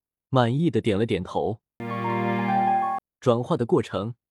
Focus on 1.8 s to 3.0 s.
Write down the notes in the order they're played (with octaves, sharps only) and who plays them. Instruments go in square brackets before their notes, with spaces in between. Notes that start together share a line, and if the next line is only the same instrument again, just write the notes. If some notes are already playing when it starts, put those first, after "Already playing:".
Already playing: [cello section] A#2 G3 A#3 F4
[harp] C#6
A#5
C6
G#5
G5
G#5
C#6